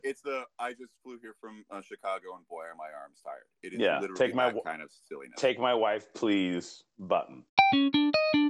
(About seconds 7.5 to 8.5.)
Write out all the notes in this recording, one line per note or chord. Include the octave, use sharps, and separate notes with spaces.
G5
C#4
D4
D#5
D4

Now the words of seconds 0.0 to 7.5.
the it's the I just flew here from uh, Chicago and boy are my arms tired. It is Yeah, literally take my that kind of silliness. Take my wife, please, button.